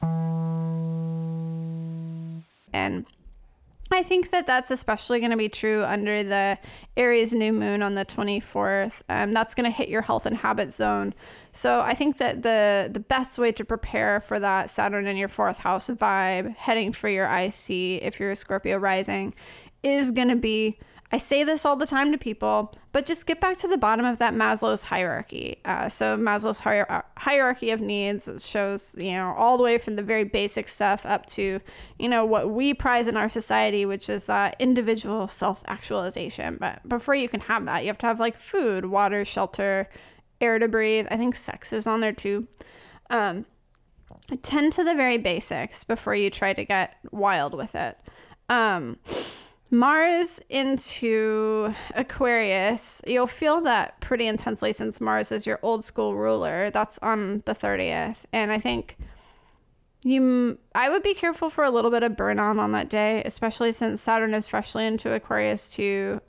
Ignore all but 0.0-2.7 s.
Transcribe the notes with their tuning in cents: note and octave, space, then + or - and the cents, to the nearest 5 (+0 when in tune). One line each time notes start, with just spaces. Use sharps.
E3 -15